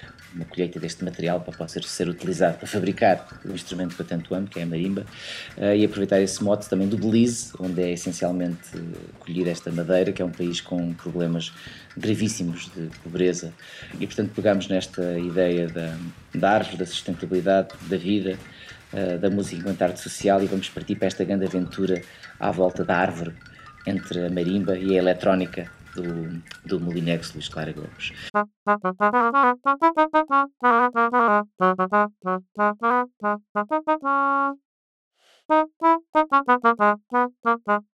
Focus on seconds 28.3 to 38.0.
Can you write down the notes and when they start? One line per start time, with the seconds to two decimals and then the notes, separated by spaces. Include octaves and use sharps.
28.35 G#3
28.68 G#3
28.84 F#3
29.01 G#3
29.13 B3
29.22 A#3
29.34 C#4
29.43 B3
29.66 C#4
29.82 E4
29.97 D#4
30.14 D#4
30.31 C#4
30.64 B3
30.71 A#3
30.80 B3
30.96 A#3
31.13 B3
31.20 A#3
31.28 G#3
31.61 F#3
31.79 F#3
31.93 G#3
32.25 F#3
32.59 G#3
32.83 A#3
32.91 B3
33.23 G#3
33.55 G#3
33.71 D#4
33.88 D#4
34.04 C#4
35.50 D#4
35.83 E4
36.15 D#4
36.33 C#4
36.48 B3
36.65 A#3
36.80 G#3
37.13 B3
37.46 A#3
37.68 G#3